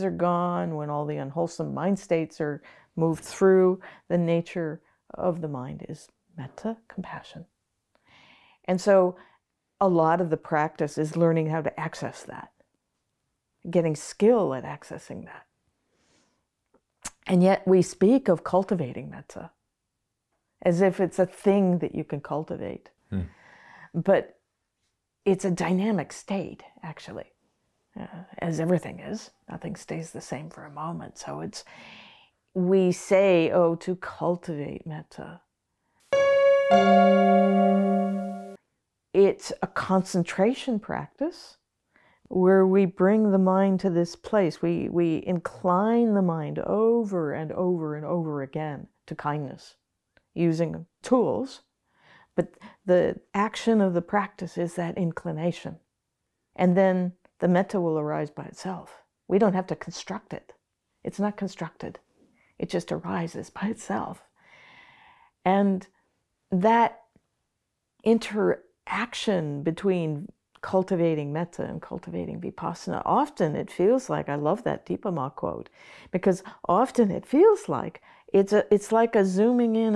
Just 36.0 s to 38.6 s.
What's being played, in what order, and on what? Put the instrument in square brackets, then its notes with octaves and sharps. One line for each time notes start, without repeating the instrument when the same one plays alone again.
[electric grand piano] C#5
[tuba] G3 [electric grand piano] C#5 F5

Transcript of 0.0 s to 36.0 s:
are gone, when all the unwholesome mind states are moved through, the nature of the mind is metta, compassion. And so a lot of the practice is learning how to access that, getting skill at accessing that. And yet we speak of cultivating metta as if it's a thing that you can cultivate. Hmm. But it's a dynamic state, actually, uh, as everything is. Nothing stays the same for a moment. So it's we say, oh, to cultivate metta.